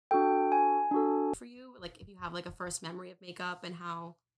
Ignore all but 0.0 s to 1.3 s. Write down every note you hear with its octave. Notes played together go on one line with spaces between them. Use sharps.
D4 F#4 A4 G5
G#5
D4 F#4 A4